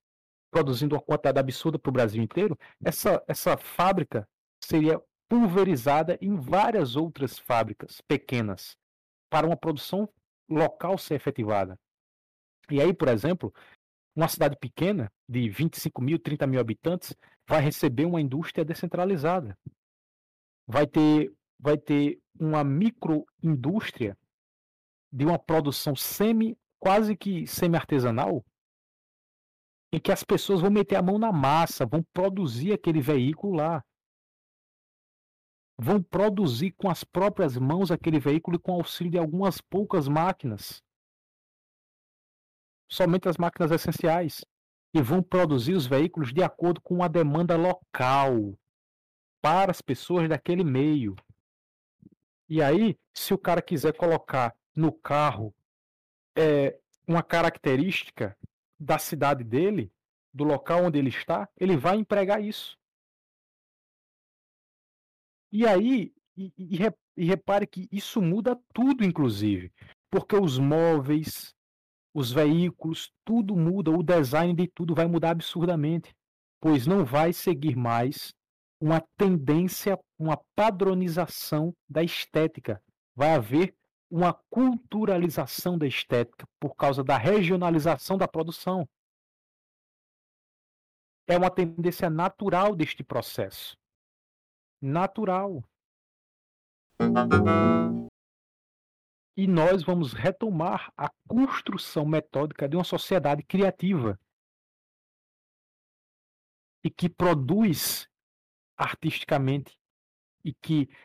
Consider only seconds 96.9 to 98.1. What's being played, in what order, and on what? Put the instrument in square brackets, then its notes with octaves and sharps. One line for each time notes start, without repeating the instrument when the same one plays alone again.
[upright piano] A#1 [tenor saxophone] A#2
[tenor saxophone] B2
[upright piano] G#2 F#3 [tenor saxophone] D#3
[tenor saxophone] E3
[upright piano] A#1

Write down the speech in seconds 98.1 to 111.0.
E nós vamos retomar a construção metódica de uma sociedade criativa e que produz artisticamente e que